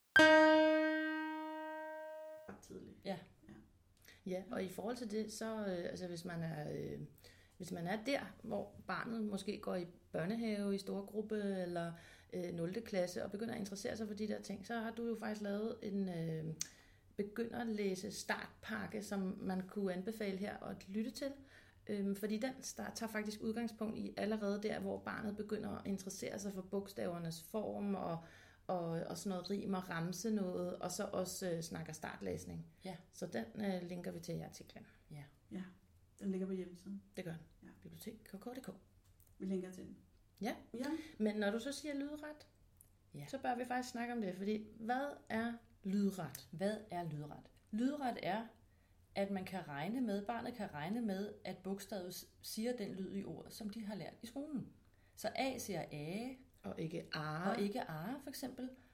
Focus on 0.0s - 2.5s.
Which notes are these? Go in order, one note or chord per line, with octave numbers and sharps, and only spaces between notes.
D#4 G6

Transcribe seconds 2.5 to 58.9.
Ret tidligt. Ja, og i forhold til det, så øh, altså hvis man er øh, hvis man er der, hvor barnet måske går i børnehave i store gruppe eller øh, 0. klasse og begynder at interessere sig for de der ting, så har du jo faktisk lavet en øh, begynderlæse startpakke, som man kunne anbefale her at lytte til. Øhm, fordi den start, tager faktisk udgangspunkt i allerede der, hvor barnet begynder at interessere sig for bogstavernes form og, og, og sådan noget rim og ramse noget, og så også øh, snakker startlæsning. Ja. Så den øh, linker vi til i artiklen. Ja. Ja, den ligger på hjemmesiden. Det gør den. Ja. Bibliotek.kk.dk. Vi linker til den. Ja. Ja. Men når du så siger lydret, Ja. så bør vi faktisk snakke om det, fordi hvad er lydret? Hvad er lydret? Lydret er, at man kan regne med, barnet kan regne med, at bogstavet siger den lyd i ord, som de har lært i skolen. Så A siger A, Og ikke ar. og ikke A for eksempel.